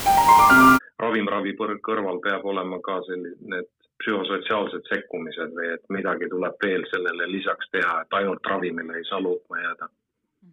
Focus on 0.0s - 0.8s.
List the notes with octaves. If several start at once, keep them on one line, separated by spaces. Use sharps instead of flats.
G5
A#5
C6
D6
C3 F6
D6